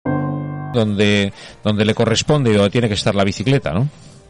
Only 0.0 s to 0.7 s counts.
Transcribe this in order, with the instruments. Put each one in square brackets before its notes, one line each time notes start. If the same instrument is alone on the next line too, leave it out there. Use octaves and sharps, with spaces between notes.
[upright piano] G1 C5